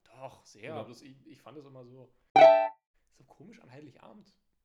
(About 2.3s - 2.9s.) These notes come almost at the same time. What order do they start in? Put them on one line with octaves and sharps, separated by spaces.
G5 F#5 E5 A5